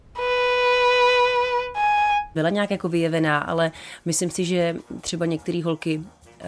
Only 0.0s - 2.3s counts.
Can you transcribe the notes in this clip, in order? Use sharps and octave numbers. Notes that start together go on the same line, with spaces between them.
B4
G#5